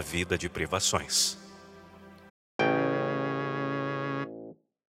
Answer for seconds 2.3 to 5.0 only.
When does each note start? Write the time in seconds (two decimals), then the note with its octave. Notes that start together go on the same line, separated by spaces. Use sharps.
2.59 A1 C#3 G5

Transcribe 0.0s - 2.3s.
vida de privações.